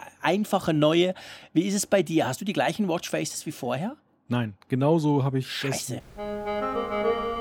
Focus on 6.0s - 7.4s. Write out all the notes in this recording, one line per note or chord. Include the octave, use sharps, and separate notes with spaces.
G#3
G#3
C4
A#3
G#3
A#3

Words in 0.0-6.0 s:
einfache neue. Wie ist es bei dir? Hast du die gleichen Watchfaces wie vorher? Nein, genauso habe ich Scheiße.